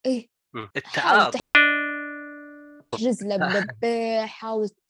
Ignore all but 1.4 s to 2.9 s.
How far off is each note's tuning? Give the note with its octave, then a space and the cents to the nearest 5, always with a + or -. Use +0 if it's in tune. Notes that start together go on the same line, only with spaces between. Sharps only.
D4 -5 D#5 +0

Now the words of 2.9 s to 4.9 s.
تحجز له حاول